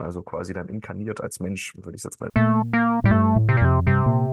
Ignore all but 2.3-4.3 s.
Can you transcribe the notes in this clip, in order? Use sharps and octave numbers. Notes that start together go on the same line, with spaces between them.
A#2 A3
A#3
A2 G3
G2 A3
A2
C3
A#2
F2 C3
G2 C3
A#2